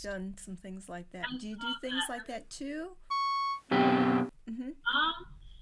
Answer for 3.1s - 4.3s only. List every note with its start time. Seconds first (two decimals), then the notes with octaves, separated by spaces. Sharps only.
3.11 C#6
3.71 F#2 B2 C4 G4